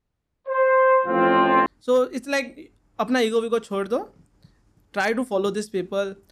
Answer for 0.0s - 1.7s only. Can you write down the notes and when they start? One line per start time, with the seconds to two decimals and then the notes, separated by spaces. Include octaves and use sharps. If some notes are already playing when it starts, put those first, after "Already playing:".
0.48 C5
1.05 A1 F3 C4 F4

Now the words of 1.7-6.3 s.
so it's like अपना ego वीगो छोड़ दो. Try to follow this people